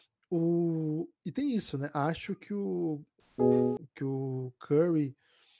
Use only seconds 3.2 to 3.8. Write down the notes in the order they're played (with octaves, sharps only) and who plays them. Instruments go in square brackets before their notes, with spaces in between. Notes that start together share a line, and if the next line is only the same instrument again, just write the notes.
[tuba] B2 [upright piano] G#4